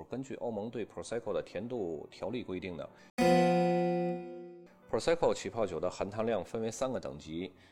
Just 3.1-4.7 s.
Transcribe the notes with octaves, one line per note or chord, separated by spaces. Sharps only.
F3 B3